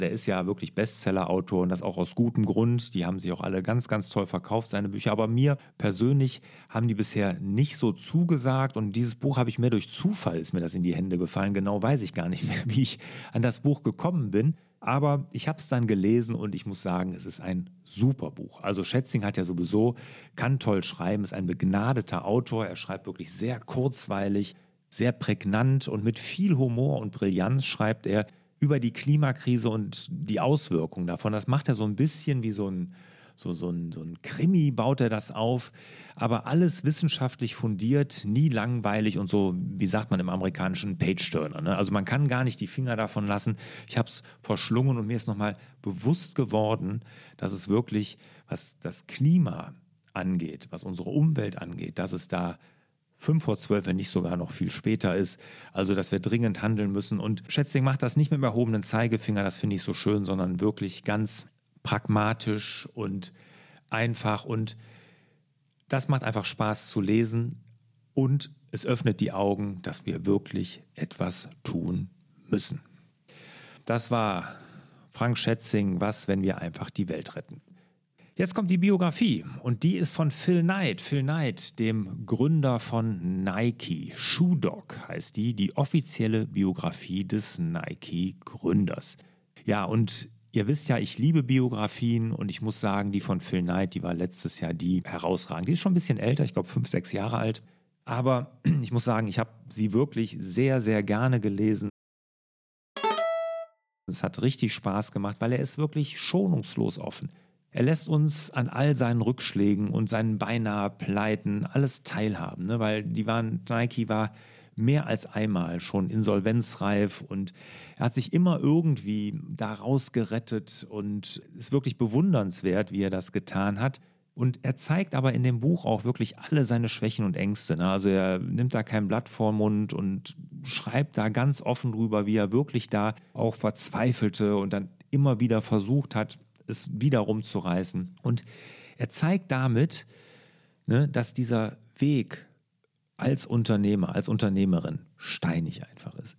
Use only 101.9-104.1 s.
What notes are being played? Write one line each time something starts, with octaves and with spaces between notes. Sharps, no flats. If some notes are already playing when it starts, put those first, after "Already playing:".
C#5
A4
D#5
E5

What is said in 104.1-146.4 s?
Es hat richtig Spaß gemacht, weil er ist wirklich schonungslos offen. Er lässt uns an all seinen Rückschlägen und seinen beinahe Pleiten alles teilhaben, ne? weil die waren, Nike war mehr als einmal schon insolvenzreif und er hat sich immer irgendwie daraus gerettet und ist wirklich bewundernswert, wie er das getan hat. Und er zeigt aber in dem Buch auch wirklich alle seine Schwächen und Ängste. Ne? Also er nimmt da kein Blatt vor Mund und schreibt da ganz offen drüber, wie er wirklich da auch verzweifelte und dann immer wieder versucht hat, es wieder rumzureißen. Und er zeigt damit, ne, dass dieser Weg als Unternehmer, als Unternehmerin steinig einfach ist.